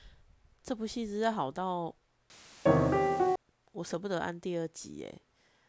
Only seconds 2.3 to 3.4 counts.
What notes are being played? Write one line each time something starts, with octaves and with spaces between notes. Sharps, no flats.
E2 C3 D#3 C#5
G4
F#4